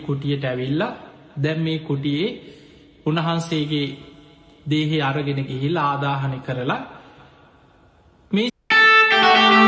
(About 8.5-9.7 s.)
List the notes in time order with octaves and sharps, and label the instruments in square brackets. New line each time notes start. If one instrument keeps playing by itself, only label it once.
[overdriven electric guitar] A4
[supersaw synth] A3 [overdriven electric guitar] G4
[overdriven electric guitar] F#4
G4
G4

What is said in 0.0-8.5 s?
කුටියට ඇවිල්ල දැම් මේ කුටියේ උන්වහන්සේගේ දේහෙ අරගෙන ගිහිල් ආදාහනය කරලා මේ